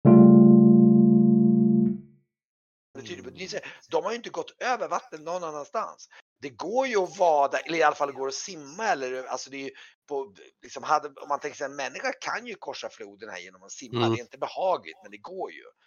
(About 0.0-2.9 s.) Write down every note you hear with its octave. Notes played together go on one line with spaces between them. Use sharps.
C#3 G3 A3 F4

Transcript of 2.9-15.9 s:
Det är så- De har ju inte gått över vattnet någon annanstans. Det går ju att vada, eller i alla fall går att simma eller alltså det är ju på, liksom hade, om man tänker sig en människa kan ju korsa floden här genom att simma. Mm. Det är inte behagligt men det går ju.